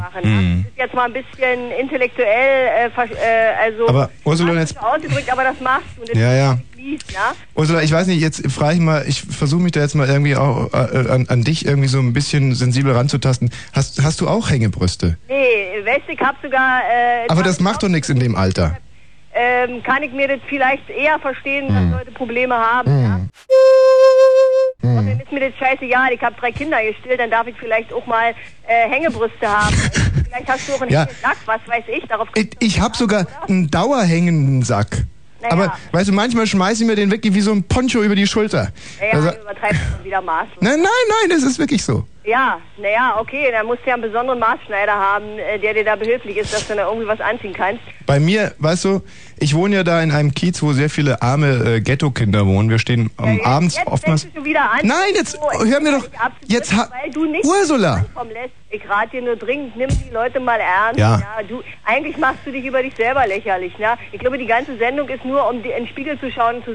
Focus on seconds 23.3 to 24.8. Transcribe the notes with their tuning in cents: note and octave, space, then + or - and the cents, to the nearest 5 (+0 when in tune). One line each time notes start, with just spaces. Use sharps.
C5 +5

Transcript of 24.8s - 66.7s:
Außerdem ist mir das scheißegal. Ich habe drei Kinder gestillt, dann darf ich vielleicht auch mal äh, Hängebrüste haben. vielleicht hast du auch einen Ja. ja. Sack, was weiß ich. Darauf Ich, ich habe sogar einen dauerhängenden Sack. Naja. Aber weißt du, manchmal schmeiße ich mir den wirklich wie so ein Poncho über die Schulter. naja, Also, du übertreibst schon wieder maßlos. nein, nein, nein, das ist wirklich so. Ja, naja, okay, dann musst du ja einen besonderen Maßschneider haben, äh, der dir da behilflich ist, dass du da irgendwie was anziehen kannst. Bei mir, weißt du, ich wohne ja da in einem Kiez, wo sehr viele arme äh, Ghetto-Kinder wohnen. Wir stehen am abends jetzt oftmals. du schon wieder an. Nein, jetzt so hör mir doch. Jetzt ha weil du nicht Ursula. lässt. Ich rate dir nur dringend, nimm die Leute mal ernst. Ja. du, eigentlich machst du dich über dich selber lächerlich. Ne? Ich glaube, die ganze Sendung ist nur, um in den Spiegel zu schauen und zu